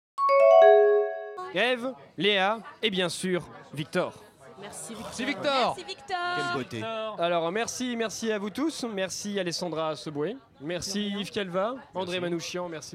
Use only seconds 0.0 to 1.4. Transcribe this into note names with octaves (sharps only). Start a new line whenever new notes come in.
C#6
C#5
E5
F#5
G#4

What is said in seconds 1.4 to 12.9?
Eve, Léa et bien sûr Victor. Merci Victor. C'est Victor. Merci Victor. Quelle beauté. Alors merci, merci à vous tous, merci Alessandra Seboué, merci Yves Calva, André Manouchian, merci